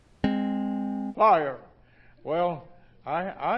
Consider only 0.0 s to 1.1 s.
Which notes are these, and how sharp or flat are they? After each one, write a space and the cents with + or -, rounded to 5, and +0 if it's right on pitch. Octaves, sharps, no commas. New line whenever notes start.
G#3 -20 C4 +0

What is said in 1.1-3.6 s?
fire. Well, I,